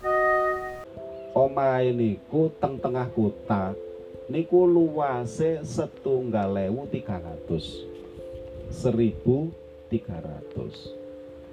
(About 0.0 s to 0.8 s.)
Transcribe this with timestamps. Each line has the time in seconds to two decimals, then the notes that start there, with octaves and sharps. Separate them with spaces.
0.03 F#4 D#5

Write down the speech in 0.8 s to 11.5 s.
omahe niku teng tengah kota niku luase setunggal lewu tiga ratus. seribu tiga ratus.